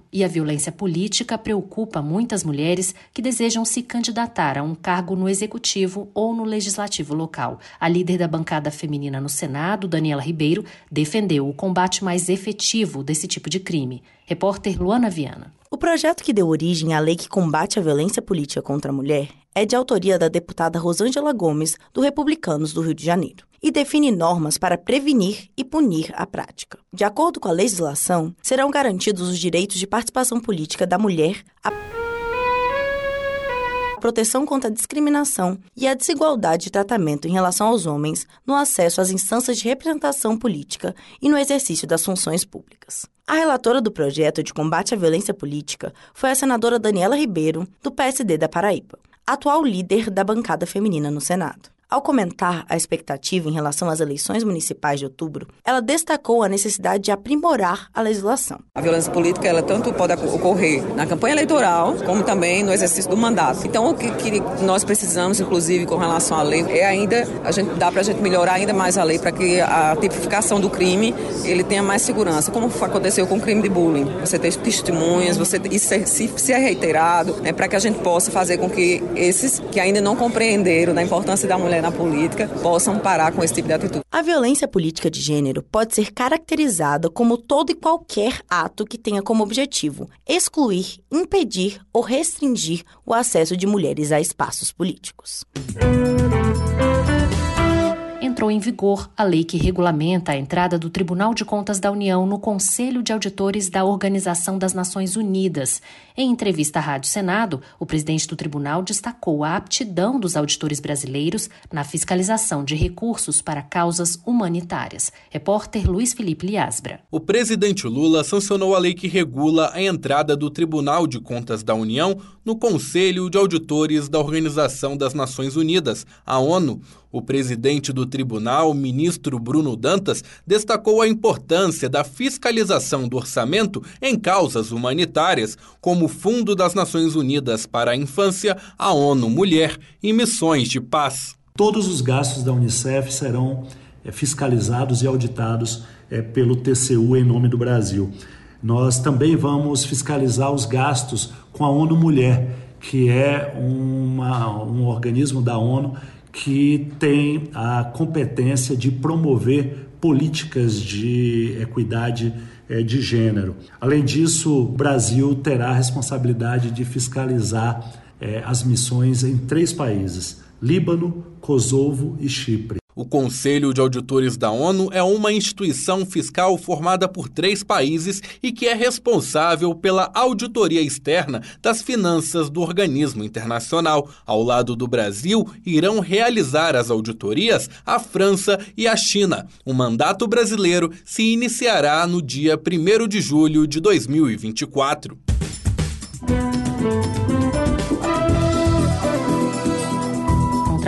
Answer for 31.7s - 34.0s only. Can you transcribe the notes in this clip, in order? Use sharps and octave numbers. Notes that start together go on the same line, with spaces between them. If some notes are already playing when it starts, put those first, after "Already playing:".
Already playing: G#4
A#4
B4
C#5
B4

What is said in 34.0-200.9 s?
proteção contra a discriminação e a desigualdade de tratamento em relação aos homens no acesso às instâncias de representação política e no exercício das funções públicas. A relatora do projeto de combate à violência política foi a senadora Daniela Ribeiro, do PSD da Paraíba, atual líder da bancada feminina no Senado. Ao comentar a expectativa em relação às eleições municipais de outubro, ela destacou a necessidade de aprimorar a legislação. A violência política ela tanto pode ocorrer na campanha eleitoral como também no exercício do mandato. Então o que, que nós precisamos, inclusive com relação à lei, é ainda a gente dá para a gente melhorar ainda mais a lei para que a tipificação do crime ele tenha mais segurança, como aconteceu com o crime de bullying. Você tem testemunhas, você isso é, se, se é reiterado, né, para que a gente possa fazer com que esses que ainda não compreenderam da importância da mulher na política possam parar com esse tipo de atitude. A violência política de gênero pode ser caracterizada como todo e qualquer ato que tenha como objetivo excluir, impedir ou restringir o acesso de mulheres a espaços políticos. Música entrou em vigor a lei que regulamenta a entrada do Tribunal de Contas da União no Conselho de Auditores da Organização das Nações Unidas. Em entrevista à Rádio Senado, o presidente do tribunal destacou a aptidão dos auditores brasileiros na fiscalização de recursos para causas humanitárias. Repórter Luiz Felipe Liasbra. O presidente Lula sancionou a lei que regula a entrada do Tribunal de Contas da União no Conselho de Auditores da Organização das Nações Unidas, a ONU. O presidente do tribunal, o ministro Bruno Dantas, destacou a importância da fiscalização do orçamento em causas humanitárias, como o Fundo das Nações Unidas para a Infância, a ONU Mulher e missões de paz. Todos os gastos da Unicef serão é, fiscalizados e auditados é, pelo TCU em nome do Brasil. Nós também vamos fiscalizar os gastos com a ONU Mulher, que é uma, um organismo da ONU que tem a competência de promover políticas de equidade eh, de gênero. Além disso, o Brasil terá a responsabilidade de fiscalizar eh, as missões em três países: Líbano, Kosovo e Chipre. O Conselho de Auditores da ONU é uma instituição fiscal formada por três países e que é responsável pela auditoria externa das finanças do organismo internacional. Ao lado do Brasil, irão realizar as auditorias a França e a China. O mandato brasileiro se iniciará no dia 1 de julho de 2024.